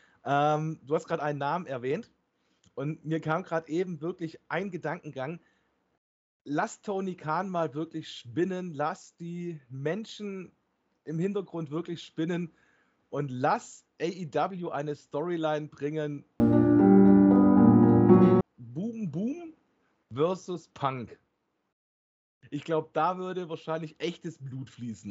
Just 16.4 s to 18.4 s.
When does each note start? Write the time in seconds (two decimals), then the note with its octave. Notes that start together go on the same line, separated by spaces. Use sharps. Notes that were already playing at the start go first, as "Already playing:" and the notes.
Already playing: A#2 D4
16.52 D4
16.79 G3
17.05 D4
17.31 B3
17.57 A#2
17.83 A#2
18.09 F#3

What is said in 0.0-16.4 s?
Ähm, du hast gerade einen Namen erwähnt und mir kam gerade eben wirklich ein Gedankengang. Lass Tony Khan mal wirklich spinnen, lass die Menschen im Hintergrund wirklich spinnen und lass AEW eine Storyline bringen,